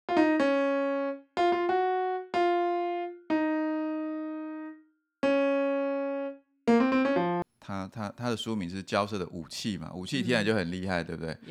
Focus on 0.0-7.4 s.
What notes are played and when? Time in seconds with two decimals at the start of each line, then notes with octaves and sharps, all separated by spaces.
0.09 F4
0.17 D#4
0.40 C#4
1.37 F4
1.52 F4
1.69 F#4
2.34 F4
3.30 D#4
5.23 C#4
6.68 A#3
6.80 C4
6.92 C4
7.05 C#4
7.16 F3